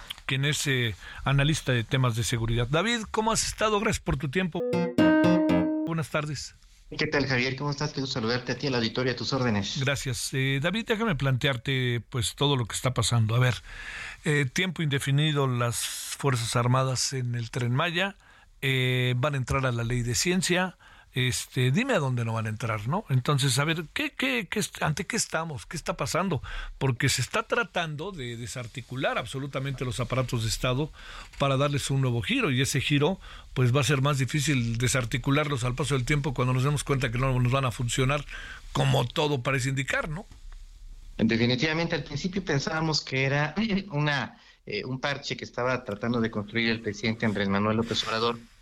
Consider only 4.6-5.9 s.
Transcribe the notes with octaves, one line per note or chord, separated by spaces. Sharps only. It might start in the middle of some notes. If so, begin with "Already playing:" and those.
Already playing: B3
F3
F2 D#4
F3
F2